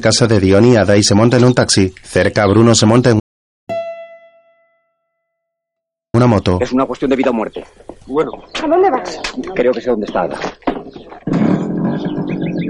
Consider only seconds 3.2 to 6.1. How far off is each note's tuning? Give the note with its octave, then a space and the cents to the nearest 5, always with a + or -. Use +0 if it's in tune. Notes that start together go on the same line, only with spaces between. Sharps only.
E5 +25